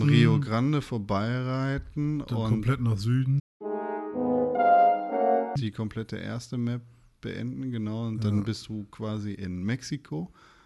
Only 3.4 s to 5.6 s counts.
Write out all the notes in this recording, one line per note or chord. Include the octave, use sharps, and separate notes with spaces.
G#3 A3 D#4 G4 G#4
D#2 G#2 G#3 B3
G3 C4 D#4 G#4 F5
A3 A#3 C#4 F#4 C#5 F#5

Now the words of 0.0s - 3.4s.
am Rio Grande vorbeireiten Dann und komplett nach Süden.